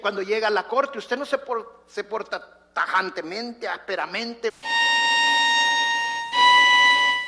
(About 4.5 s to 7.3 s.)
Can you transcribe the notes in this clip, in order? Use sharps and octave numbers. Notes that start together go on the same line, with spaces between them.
A#5
B5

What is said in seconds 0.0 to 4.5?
cuando llega a la corte, usted no se, porta tajantemente, ásperamente